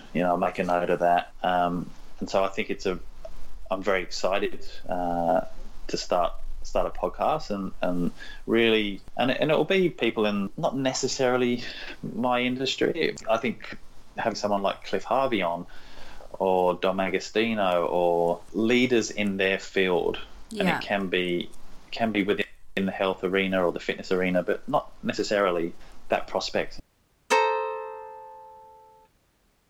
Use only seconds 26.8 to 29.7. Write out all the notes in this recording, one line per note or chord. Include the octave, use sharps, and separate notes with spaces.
A4 C5 A#5 D#6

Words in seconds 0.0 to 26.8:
You know, I'll make a note of that. Um, and so I think it's a. I'm very excited uh, to start start a podcast and, and really and, and it will be people in not necessarily my industry. I think having someone like Cliff Harvey on or Dom D'Agostino or leaders in their field, yeah. and it can be can be within the health arena or the fitness arena, but not necessarily that prospect.